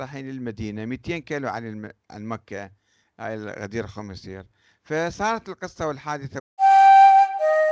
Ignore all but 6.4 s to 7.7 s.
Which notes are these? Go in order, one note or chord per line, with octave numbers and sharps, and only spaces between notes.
G5
D#5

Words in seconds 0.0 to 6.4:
رايحين للمدينة 200 كيلو عن. عن مكة هاي غدير خم يصير فصارت القصة والحادثة